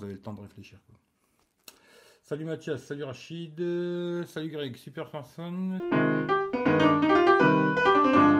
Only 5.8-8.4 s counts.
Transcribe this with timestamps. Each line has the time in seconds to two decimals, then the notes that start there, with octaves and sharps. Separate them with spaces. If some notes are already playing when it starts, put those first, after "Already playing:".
Already playing: F4
5.91 C3 D#3 G#3
6.29 G4
6.53 B3
6.65 G2 D#3 G#3 B3
6.80 D#4
6.83 D4
7.02 D#4
7.09 G4
7.15 F4
7.27 G4
7.40 C3 D#3 G3 B4
7.77 B4
7.85 G4
7.95 D4
8.04 C4
8.13 G2 D3 F3 G#3 D4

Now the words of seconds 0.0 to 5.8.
avez le temps de réfléchir. Salut Mathias, salut Rachid, salut Greg, super personne.